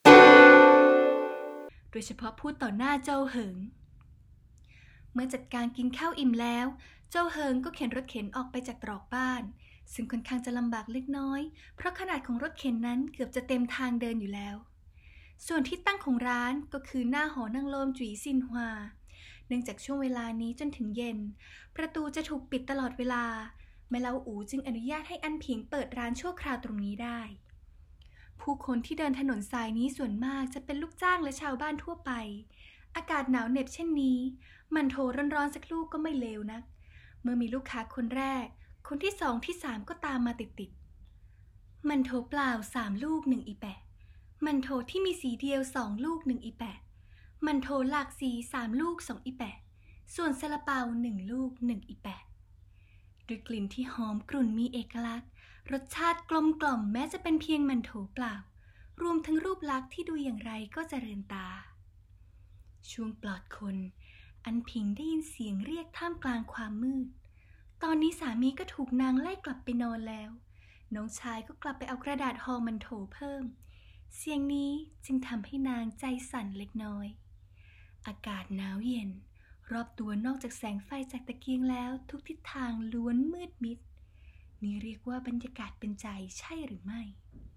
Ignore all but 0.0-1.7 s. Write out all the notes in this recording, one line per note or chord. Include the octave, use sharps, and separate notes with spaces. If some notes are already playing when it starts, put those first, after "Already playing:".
C4 D4 F#4 A4 B4 C5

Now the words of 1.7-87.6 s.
โดยเฉพาะพูดต่อหน้าเจ้าเหิงเมื่อจัดการกินข้าวอิ่มแล้วเจ้าเฮิงก็เข็นรถเข็นออกไปจากตรอกบ้านซึ่งค่อนข้างจะลำบากเล็กน้อยเพราะขนาดของรถเข็นนั้นเกือบจะเต็มทางเดินอยู่แล้วส่วนที่ตั้งของร้านก็คือหน้าหอนั่งลมจุ๋ยซินฮวาเนื่องจากช่วงเวลานี้จนถึงเย็นประตูจะถูกปิดตลอดเวลาม่เล้าอูจึงอนุญาตให้อันผิงเปิดร้านชั่วคราวตรงนี้ได้ผู้คนที่เดินถนนสายนี้ส่วนมากจะเป็นลูกจ้างและชาวบ้านทั่วไปอากาศหนาวเหน็บเช่นนี้มันโถร้อนๆสักลูกก็ไม่เลวนักเมื่อมีลูกค้าคนแรกคนที่สองที่สามก็ตามมาติดๆ มันโถเปล่าสามลูกหนึ่งอีแปะมันโถที่มีสีเดียวสองลูกหนึ่งอีแปะมันโถหลากสีสามลูกสองอีแปะส่วนซาลาเปาหนึ่งลูกหนึ่งอีแปะด้วยกลิ่นที่หอมกรุ่นมีเอกลักษณ์รสชาติกลมกล่อมแม้จะเป็นเพียงมันโถเปล่ารวมทั้งรูปลักษณ์ที่ดูอย่างไรก็จเจริญตาช่วงปลอดคนอันพิงได้ยินเสียงเรียกท่ามกลางความมืดตอนนี้สามีก็ถูกนางไล่กลับไปนอนแล้วน้องชายก็กลับไปเอากระดาษห่อมันโถเพิ่มเสียงนี้จึงทำให้นางใจสั่นเล็กน้อยอากาศหนาวเย็นรอบตัวนอกจากแสงไฟจากตะเกียงแล้ว ทุกทิศทางล้วนมืดมิดนี่เรียกว่าบรรยากาศเป็นใจใช่หรือไม่